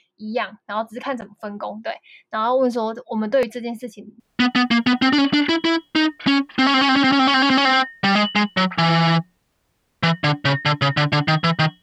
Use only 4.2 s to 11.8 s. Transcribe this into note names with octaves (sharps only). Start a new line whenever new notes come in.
B3
B3
A#3
B3
C4
D4
C#4
D4
E4
E4
D#4
C#4
C4
C#4
C4
C#4
C4
C#4
C4
C#4
C4
C#4
C4
C#4
C4
C#4
C4
G3
G#3
G#3
F#3
E3
E3
D3
C#3
D3
C#3
D3
D3
D#3
E3
D#3